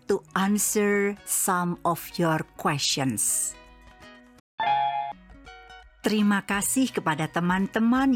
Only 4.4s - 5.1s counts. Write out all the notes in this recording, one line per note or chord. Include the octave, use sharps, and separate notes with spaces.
F5 G#5 A5